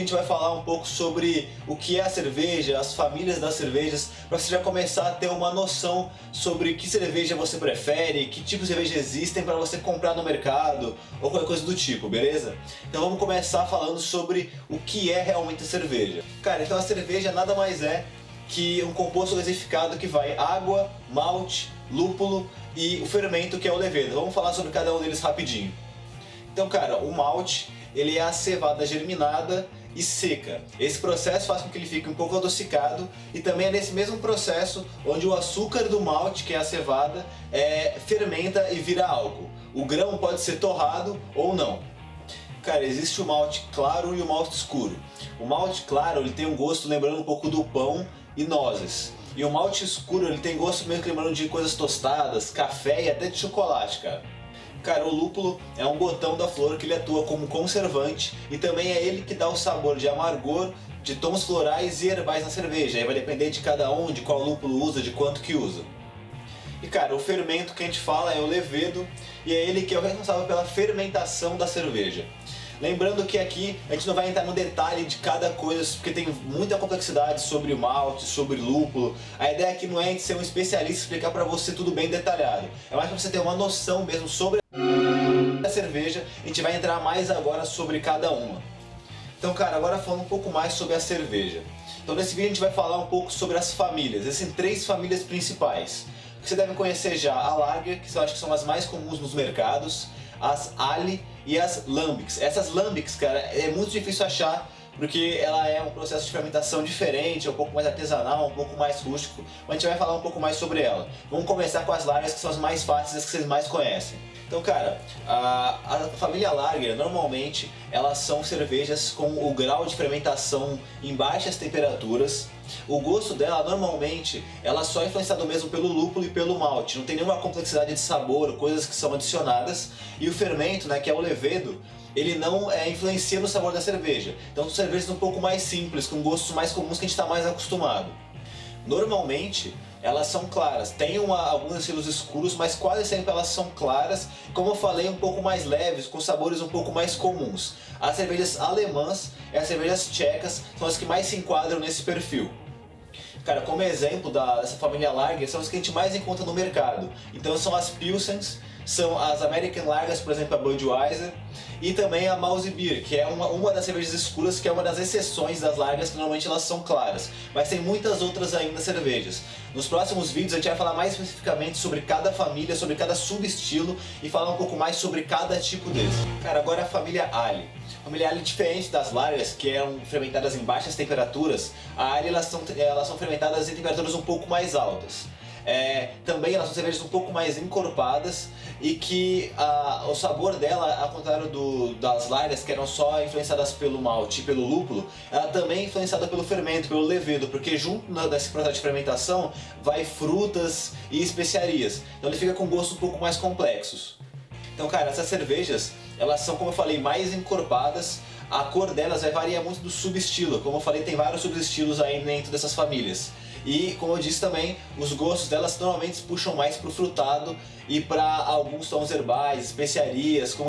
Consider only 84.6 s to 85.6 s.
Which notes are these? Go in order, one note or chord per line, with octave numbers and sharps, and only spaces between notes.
C#3 C4 F#4 F5 D#6 F#6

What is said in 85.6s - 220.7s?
a cerveja. A gente vai entrar mais agora sobre cada uma. Então, cara, agora falando um pouco mais sobre a cerveja. Então, nesse vídeo a gente vai falar um pouco sobre as famílias. Existem três famílias principais. Você deve conhecer já a Lager, que eu acho que são as mais comuns nos mercados, as Ali e as lambics. Essas lambics, cara, é muito difícil achar porque ela é um processo de fermentação diferente, é um pouco mais artesanal, um pouco mais rústico, mas a gente vai falar um pouco mais sobre ela. Vamos começar com as largas que são as mais fáceis, as que vocês mais conhecem. Então, cara, a, a família Lager, normalmente, elas são cervejas com o grau de fermentação em baixas temperaturas. O gosto dela, normalmente, ela só é influenciada mesmo pelo lúpulo e pelo malte. Não tem nenhuma complexidade de sabor, coisas que são adicionadas. E o fermento, né, que é o levedo, ele não é, influencia no sabor da cerveja. Então são cervejas um pouco mais simples, com gostos mais comuns que a gente está mais acostumado. Normalmente, elas são claras. Tem uma, alguns estilos escuros, mas quase sempre elas são claras, como eu falei, um pouco mais leves, com sabores um pouco mais comuns. As cervejas alemãs e as cervejas tchecas são as que mais se enquadram nesse perfil. Cara, como exemplo da, dessa família Lager, são as que a gente mais encontra no mercado. Então são as Pilsens, são as American Lagers, por exemplo, a Budweiser, e também a Mouse Beer, que é uma, uma das cervejas escuras, que é uma das exceções das largas, que normalmente elas são claras. Mas tem muitas outras ainda cervejas. Nos próximos vídeos a gente vai falar mais especificamente sobre cada família, sobre cada subestilo e falar um pouco mais sobre cada tipo desse. Cara, agora a família Ali. A família Ali, diferente das largas, que eram fermentadas em baixas temperaturas, a Ali elas são, elas são fermentadas em temperaturas um pouco mais altas. É, também elas são cervejas um pouco mais encorpadas e que a, o sabor dela, ao contrário do, das largas que eram só influenciadas pelo malte e pelo lúpulo, ela também é influenciada pelo fermento, pelo levedo, porque junto nesse processo de fermentação vai frutas e especiarias. Então ele fica com gostos um pouco mais complexos. Então, cara, essas cervejas, elas são, como eu falei, mais encorpadas. A cor delas vai variar muito do subestilo. Como eu falei, tem vários subestilos aí dentro dessas famílias. E como eu disse também, os gostos delas normalmente puxam mais pro frutado e para alguns tons herbais, especiarias, como